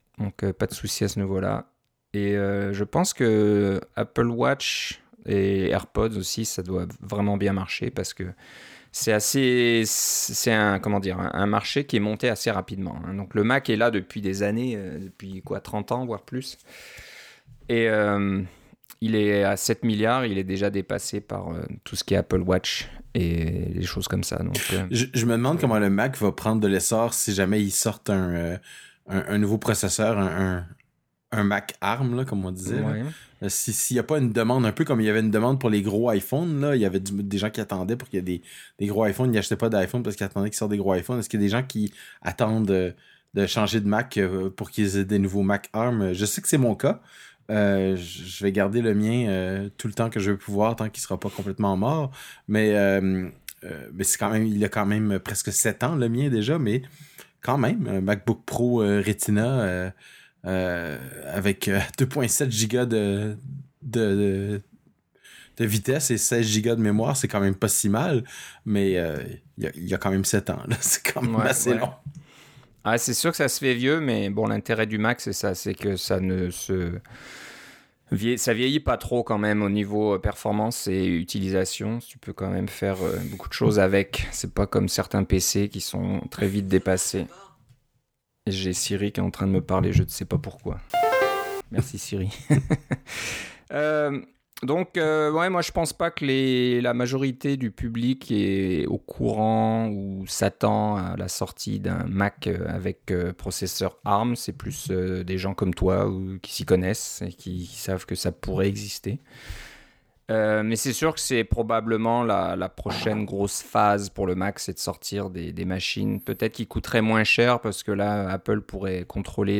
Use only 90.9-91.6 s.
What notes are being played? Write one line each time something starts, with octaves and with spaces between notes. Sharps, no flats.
F5
A4
C5
G4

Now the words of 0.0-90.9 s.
Donc euh, pas de souci à ce niveau-là. Et euh, je pense que Apple Watch et AirPods aussi, ça doit vraiment bien marcher parce que c'est assez, c'est un comment dire, un, marché qui est monté assez rapidement. Hein. Donc le Mac est là depuis des années, euh, depuis quoi, 30 ans voire plus. Et euh, il est à 7 milliards, il est déjà dépassé par euh, tout ce qui est Apple Watch et les choses comme ça. Donc, je, me demande comment le Mac va prendre de l'essor si jamais il sort un, un, nouveau processeur, un, un Mac ARM, là, comme on disait. Euh, s'il n'y a pas une demande, un peu comme il y avait une demande pour les gros iPhones, là, il y avait des gens qui attendaient pour qu'il y ait des, des gros iPhones, ils n'achetaient pas d'iPhone parce qu'ils attendaient qu'ils sortent des gros iPhones. Est-ce qu'il y a des gens qui attendent euh, de changer de Mac pour qu'ils aient des nouveaux Mac ARM? Je sais que c'est mon cas. je vais garder le mien tout le temps que je vais pouvoir, tant qu'il sera pas complètement mort. Mais, mais c'est quand même, il a quand même presque 7 ans, le mien déjà, mais quand même, un MacBook Pro Retina avec 2.7 Go de, de, de vitesse et 16 Go de mémoire, c'est quand même pas si mal, mais euh, il y, a quand même 7 ans. C'est quand même assez long. Ah, c'est sûr que ça se fait vieux, mais bon, l'intérêt du Mac, c'est ça, c'est que ça ne se. Ça vieillit pas trop quand même au niveau euh, performance et utilisation. Tu peux quand même faire euh, beaucoup de choses avec. C'est pas comme certains PC qui sont très vite dépassés. J'ai Siri qui est en train de me parler, je ne sais pas pourquoi.